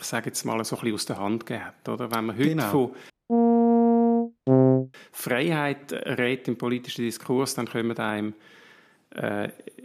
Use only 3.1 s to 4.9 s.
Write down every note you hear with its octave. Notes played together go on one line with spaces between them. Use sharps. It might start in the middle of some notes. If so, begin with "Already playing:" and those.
A#3
C3